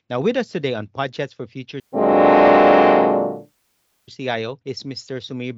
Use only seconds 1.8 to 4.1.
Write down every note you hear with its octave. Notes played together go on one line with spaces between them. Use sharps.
A#2 D3 F#3 G#3 C4 D4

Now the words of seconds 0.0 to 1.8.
Now, with us today on Podchats for Future